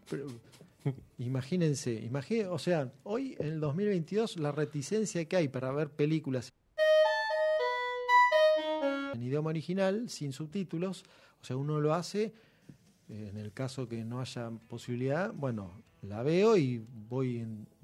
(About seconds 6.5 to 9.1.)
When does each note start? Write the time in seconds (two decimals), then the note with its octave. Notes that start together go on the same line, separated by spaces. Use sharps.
6.79 D#5
7.05 A5
7.30 D#5
7.60 B4
8.09 B5
8.32 D#5
8.58 D#4
8.82 C#4